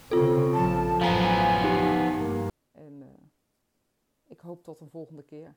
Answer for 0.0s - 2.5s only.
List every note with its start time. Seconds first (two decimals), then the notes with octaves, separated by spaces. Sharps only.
0.11 C#3 C4 C#4 F4 A4
0.54 A#1 F3 A5
1.01 A1 F#2 F3 B3 F5 G#5 A#5
1.64 D#4 G4
2.15 G2 A#3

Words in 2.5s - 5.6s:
En uh, ik hoop tot een volgende keer.